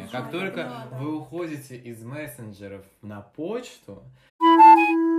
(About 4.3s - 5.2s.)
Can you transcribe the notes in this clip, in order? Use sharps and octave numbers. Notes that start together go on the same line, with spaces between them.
E4 B5
E4 A5
G#5
E4